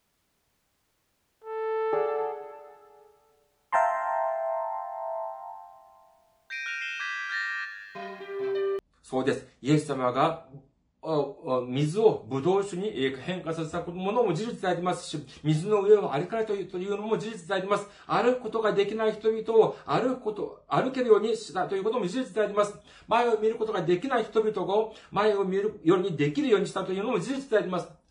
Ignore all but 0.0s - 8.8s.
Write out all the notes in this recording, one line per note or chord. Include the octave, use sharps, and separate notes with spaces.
A4
G#4 D5 F#5
E5 F5 G5 A5 A#5 C6
G6 A#6 C7 D7 D#7
F6 F#6 A#6 D7 E7 F7
C7 E7 G7
D6 G6 G#6 B6 D7
F6 G6 A6 A#6
F#3
G4
B2
D5